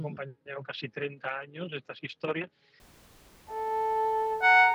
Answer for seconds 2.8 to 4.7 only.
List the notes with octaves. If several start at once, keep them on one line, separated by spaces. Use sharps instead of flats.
A4
F#5 A#5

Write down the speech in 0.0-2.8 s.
acompañado casi 30 años estas historias